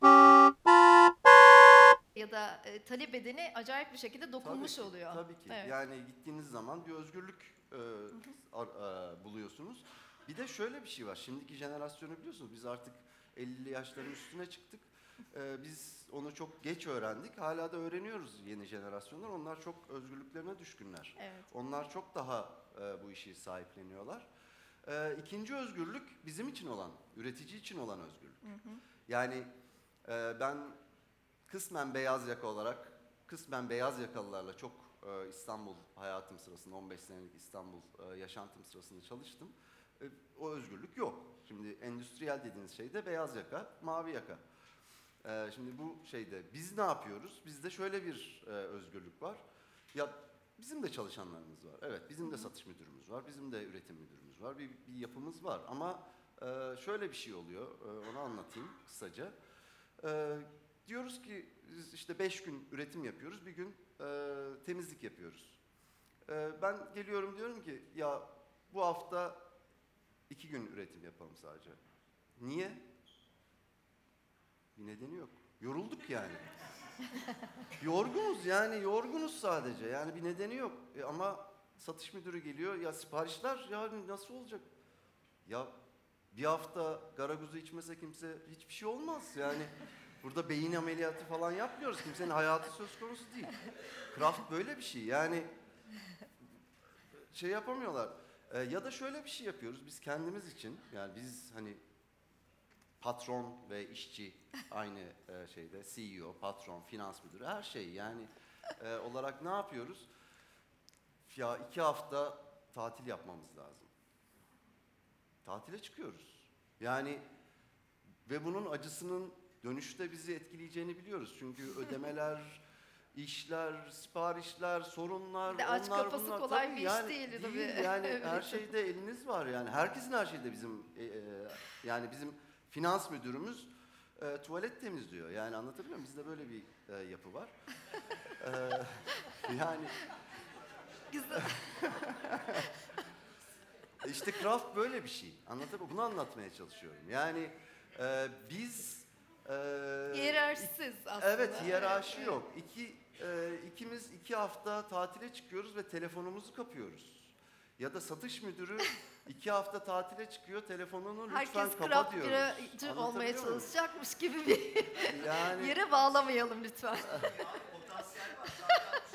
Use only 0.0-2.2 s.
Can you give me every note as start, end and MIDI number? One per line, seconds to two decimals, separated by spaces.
0.03 0.47 61
0.03 0.47 67
0.66 1.07 65
0.66 1.07 81
0.66 1.07 83
1.25 1.91 71
1.25 1.91 73
1.25 1.91 81
1.25 1.91 84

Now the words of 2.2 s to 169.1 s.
ya da e, talep edene acayip bir şekilde dokunmuş Tabii ki, oluyor. Tabii ki. Evet. Yani gittiğiniz zaman bir özgürlük e, ar- e, buluyorsunuz. Bir de şöyle bir şey var. Şimdiki jenerasyonu biliyorsunuz. Biz artık 50'li yaşların üstüne çıktık. E, biz onu çok geç öğrendik. Hala da öğreniyoruz yeni jenerasyonlar. Onlar çok özgürlüklerine düşkünler. Evet. Onlar çok daha e, bu işi sahipleniyorlar. E, ikinci özgürlük bizim için olan, üretici için olan özgürlük. Yani e, ben kısmen beyaz yaka olarak, kısmen beyaz yakalılarla çok e, İstanbul hayatım sırasında, 15 senelik İstanbul e, yaşantım sırasında çalıştım. O özgürlük yok. Şimdi endüstriyel dediğiniz şey de beyaz yaka, mavi yaka. E, şimdi bu şeyde biz ne yapıyoruz? Bizde şöyle bir e, özgürlük var. Ya bizim de çalışanlarımız var. Evet, bizim de satış müdürümüz var, bizim de üretim müdürümüz var. Bir, bir yapımız var ama e, şöyle bir şey oluyor. E, onu anlatayım kısaca. E, diyoruz ki işte beş gün üretim yapıyoruz, bir gün e, temizlik yapıyoruz. E, ben geliyorum diyorum ki ya bu hafta iki gün üretim yapalım sadece. Niye? Bir nedeni yok. Yorulduk yani. Yorgunuz yani yorgunuz sadece yani bir nedeni yok. E, ama satış müdürü geliyor ya siparişler ya nasıl olacak? Ya bir hafta garaguzu içmese kimse hiçbir şey olmaz yani. Burada beyin ameliyatı falan yapmıyoruz. Kimsenin hayatı söz konusu değil. Kraft böyle bir şey yani şey yapamıyorlar. E, ya da şöyle bir şey yapıyoruz biz kendimiz için yani biz hani patron ve işçi aynı e, şeyde CEO, patron, finans müdürü her şey yani e, olarak ne yapıyoruz? Ya iki hafta tatil yapmamız lazım. Tatile çıkıyoruz. Yani ve bunun acısının dönüşte bizi etkileyeceğini biliyoruz. Çünkü ödemeler, işler, siparişler, sorunlar, de aç onlar kafası bunlar. kolay Tabii bir iş yani değil tabii. Yani Evet. her şeyde eliniz var yani. Herkesin her şeyde bizim e, e, yani bizim finans müdürümüz e, tuvalet temizliyor. Yani anlatabiliyor muyum? Bizde böyle bir e, yapı var. E, yani Güzel. işte craft böyle bir şey. Anlatabiliyor? Bunu anlatmaya çalışıyorum. Yani e, biz e, Hiyerarşisiz aslında. Evet, hiyerarşi Evet, yok. İki, e, ikimiz iki hafta tatile çıkıyoruz ve telefonumuzu kapıyoruz. Ya da satış müdürü iki hafta tatile çıkıyor, telefonunu lütfen Herkes kapa craft diyoruz. biracı olmaya muyum? çalışacakmış gibi bir Yani yere bağlamayalım lütfen.